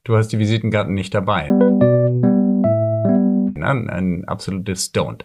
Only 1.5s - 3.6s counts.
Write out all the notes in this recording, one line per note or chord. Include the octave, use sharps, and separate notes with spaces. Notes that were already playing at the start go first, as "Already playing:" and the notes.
Already playing: G3 B3
B4
B2 D5
G3 B3
A2 E5
G3 B3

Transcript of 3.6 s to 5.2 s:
Ne? Ein absolutes Don't.